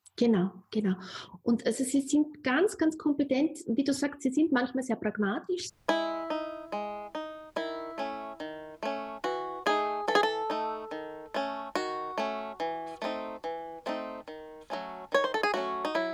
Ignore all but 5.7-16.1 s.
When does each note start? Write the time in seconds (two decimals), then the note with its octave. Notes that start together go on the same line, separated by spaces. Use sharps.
5.88 G#3 E4
6.30 D#4
6.72 G#3
7.15 D#4
7.56 D#3 E4
7.98 A3 C#4
8.40 D#3
8.83 A3 C#4
9.24 E3 F#4
9.66 A3 D#4 G#4
10.08 E3 A4
10.15 G#4
10.23 A4
10.50 A3 D#4
10.91 D#3
11.34 A3 C#4
11.75 D#3 F#4
12.18 A3 C#4
12.60 E3
13.02 A3 C4 D#4
13.44 E3
13.86 A3 C4 D#4
14.28 D#3
14.70 F#3 A3 C#4
15.12 D#3 C#5
15.24 C5
15.34 A4
15.43 G#4
15.54 F#3 A3 C#4 F#4
15.85 D#4
15.95 F#3 E4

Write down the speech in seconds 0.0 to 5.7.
Genau, genau. Und also sie sind ganz, ganz kompetent. Wie du sagst, sie sind manchmal sehr pragmatisch.